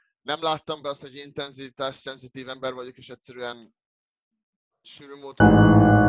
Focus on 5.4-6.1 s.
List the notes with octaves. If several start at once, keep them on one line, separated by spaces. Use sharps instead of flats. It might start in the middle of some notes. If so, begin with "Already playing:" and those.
Already playing: A1 G#2 E3 F#6
E3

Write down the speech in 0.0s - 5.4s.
nem láttam be azt, hogy intenzitás szenzitív ember vagyok, és egyszerűen sűrű volt